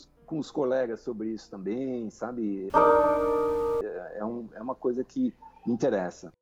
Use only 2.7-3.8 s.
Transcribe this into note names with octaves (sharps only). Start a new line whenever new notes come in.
D4 D#4 A#4 D5